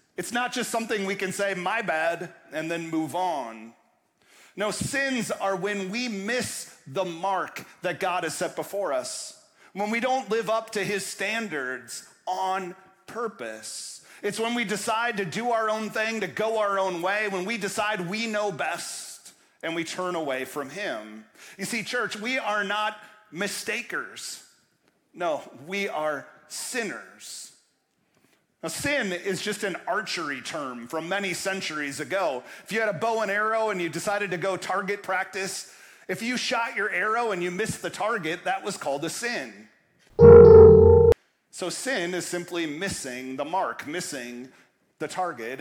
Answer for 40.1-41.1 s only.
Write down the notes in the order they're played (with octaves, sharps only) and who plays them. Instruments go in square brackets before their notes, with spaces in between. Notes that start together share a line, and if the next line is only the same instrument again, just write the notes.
[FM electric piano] F2 D3 F#3 A3 G#4 A#4
G4 A4